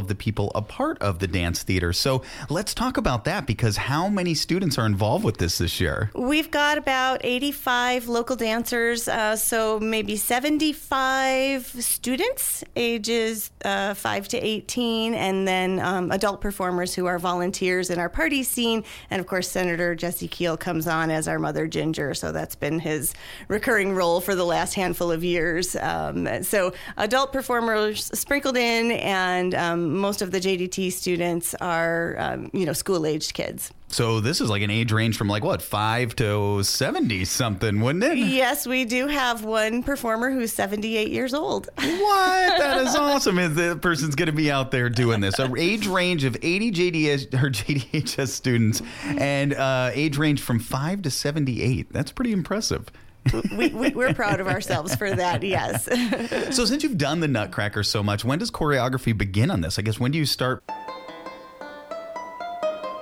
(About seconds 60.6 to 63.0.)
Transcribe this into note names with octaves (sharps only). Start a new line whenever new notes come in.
A5
C5
E3
C5
D4
E5
B5
F5
D#5
C5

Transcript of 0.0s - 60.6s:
of the people a part of the dance theater. So let's talk about that because how many students are involved with this this year? We've got about 85 local dancers. Uh, uh, so maybe 75 students, ages uh, 5 to 18, and then um, adult performers who are volunteers in our party scene. And of course, Senator Jesse Kiehl comes on as our Mother Ginger. So that's been his recurring role for the last handful of years. Um, so adult performers sprinkled in, and um, most of the JDT students are, um, you know, school aged kids. So this is like an age range from like what five to seventy something, wouldn't it? Yes, we do have one performer who's seventy-eight years old. What? That is awesome! Is the person's going to be out there doing this? A age range of eighty JDS or JDHS students, and uh, age range from five to seventy-eight. That's pretty impressive we, we, are proud of ourselves for that, yes. so, since you've done the Nutcracker so much, when does choreography begin on this? I guess when do you start